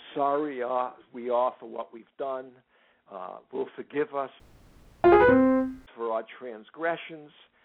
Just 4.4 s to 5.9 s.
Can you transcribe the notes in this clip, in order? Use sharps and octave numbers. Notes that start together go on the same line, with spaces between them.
F4
G#4
B4
C4